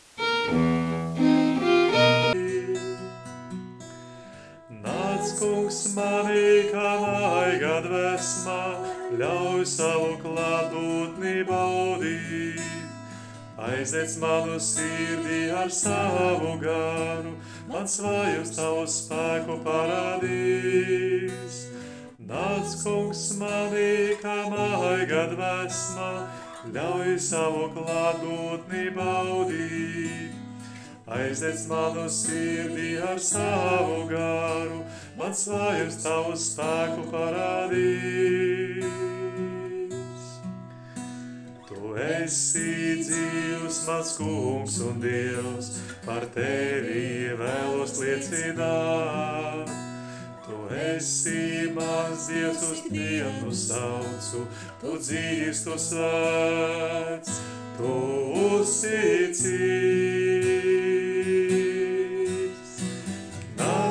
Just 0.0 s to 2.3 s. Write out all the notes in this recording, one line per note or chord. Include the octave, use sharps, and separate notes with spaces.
A#4
E2 E3
C4 D#4
F4 G4
B2 A#4 D#5